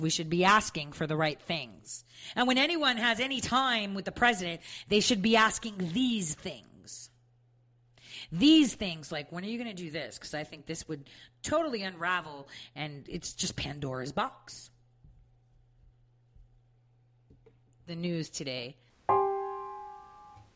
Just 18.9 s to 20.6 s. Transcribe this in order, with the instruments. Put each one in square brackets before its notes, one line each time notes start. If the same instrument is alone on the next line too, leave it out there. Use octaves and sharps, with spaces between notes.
[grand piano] G4 G#5 C6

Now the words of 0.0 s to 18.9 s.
We should be asking for the right things. And when anyone has any time with the president, they should be asking these things. These things, like, when are you going to do this? Because I think this would totally unravel, and it's just Pandora's box. The news today.